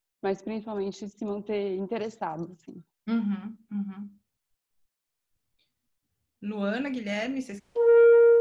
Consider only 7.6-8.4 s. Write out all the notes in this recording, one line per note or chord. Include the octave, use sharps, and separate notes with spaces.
A#4